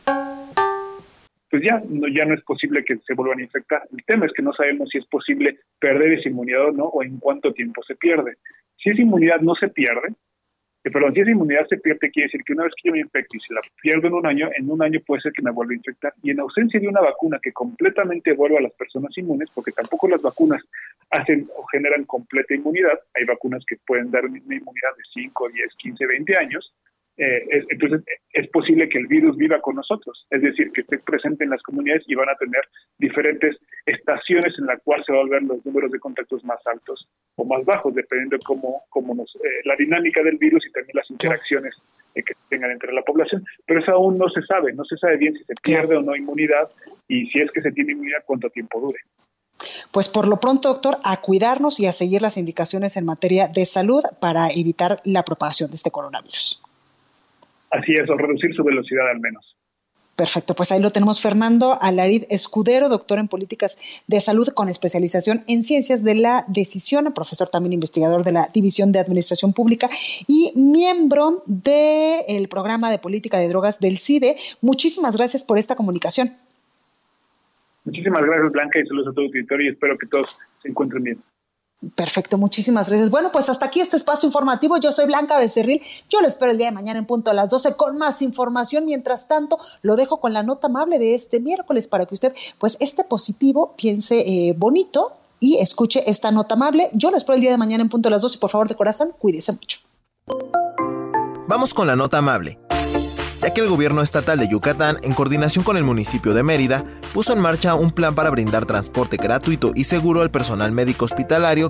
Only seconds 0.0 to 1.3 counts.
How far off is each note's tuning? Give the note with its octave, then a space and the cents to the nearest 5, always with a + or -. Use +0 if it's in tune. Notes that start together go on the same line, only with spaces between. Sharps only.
C#4 +0 C#5 -25 G5 +0
G4 +0 A5 +10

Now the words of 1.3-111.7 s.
pues ya no, ya no es posible que se vuelvan a infectar. El tema es que no sabemos si es posible perder esa inmunidad o no, o en cuánto tiempo se pierde. Si esa inmunidad no se pierde, eh, perdón, si esa inmunidad se pierde, quiere decir que una vez que yo me infecto y si la pierdo en un año, en un año puede ser que me vuelva a infectar. Y en ausencia de una vacuna que completamente vuelva a las personas inmunes, porque tampoco las vacunas hacen o generan completa inmunidad, hay vacunas que pueden dar una inmunidad de 5, 10, 15, 20 años, eh, entonces es posible que el virus viva con nosotros, es decir, que esté presente en las comunidades y van a tener diferentes estaciones en las cuales se van a ver los números de contactos más altos o más bajos, dependiendo de cómo, cómo nos, eh, la dinámica del virus y también las interacciones que tengan entre la población. Pero eso aún no se sabe, no se sabe bien si se pierde o no inmunidad y si es que se tiene inmunidad, cuánto tiempo dure. Pues por lo pronto, doctor, a cuidarnos y a seguir las indicaciones en materia de salud para evitar la propagación de este coronavirus. Así es, o reducir su velocidad al menos. Perfecto, pues ahí lo tenemos Fernando Alarid Escudero, doctor en políticas de salud con especialización en ciencias de la decisión, profesor también investigador de la División de Administración Pública y miembro del programa de política de drogas del CIDE. Muchísimas gracias por esta comunicación. Muchísimas gracias Blanca y saludos a todo el auditorio y espero que todos se encuentren bien. Perfecto, muchísimas gracias. Bueno, pues hasta aquí este espacio informativo. Yo soy Blanca Becerril. Yo lo espero el día de mañana en punto a las 12 con más información. Mientras tanto, lo dejo con la nota amable de este miércoles para que usted, pues, este positivo piense eh, bonito y escuche esta nota amable. Yo lo espero el día de mañana en punto a las 12 y por favor, de corazón, cuídese mucho. Vamos con la nota amable. Ya que el gobierno estatal de Yucatán, en coordinación con el municipio de Mérida, puso en marcha un plan para brindar transporte gratuito y seguro al personal médico hospitalario